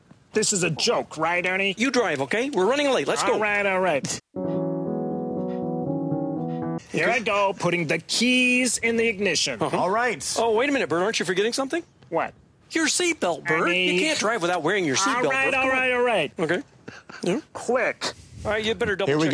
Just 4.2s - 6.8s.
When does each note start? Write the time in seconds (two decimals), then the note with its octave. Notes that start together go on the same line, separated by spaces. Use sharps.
4.36 F#3 C#4
4.44 E3
4.54 F#3
4.86 G#3 B3
5.11 F#3
5.30 E3
5.37 F#3
5.62 E3
5.82 E3
5.86 D#3 C#4
6.11 D#3
6.36 E3 B3
6.62 E3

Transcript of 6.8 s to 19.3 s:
Here I go, putting the keys in the ignition. All right. Oh, wait a minute, Bird. Aren't you forgetting something? What? Your seatbelt, Bird. Ernie. You can't drive without wearing your seatbelt. right, Bird. all Come right, all right. Okay. Yeah. Quick. All right, you better double Here we check.